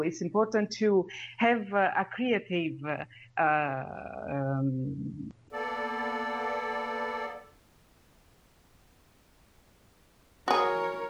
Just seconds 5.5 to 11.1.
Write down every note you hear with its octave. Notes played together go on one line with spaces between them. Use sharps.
A#3 B3 A4 D5
F#4 G#4 A#4 C#5